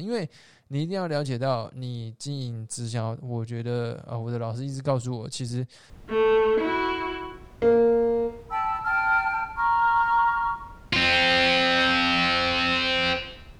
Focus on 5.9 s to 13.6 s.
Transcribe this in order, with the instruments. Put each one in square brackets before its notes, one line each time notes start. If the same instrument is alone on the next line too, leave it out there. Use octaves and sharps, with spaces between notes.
[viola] A3
E4 F#4
[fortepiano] A#3
[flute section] G5 A5 B5 E6
G5 A5 F6
A#5 C#6 F6
[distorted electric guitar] C4 F4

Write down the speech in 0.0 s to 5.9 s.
因为你一定要了解到，你经营直销，我觉得呃，我的老师一直告诉我，其实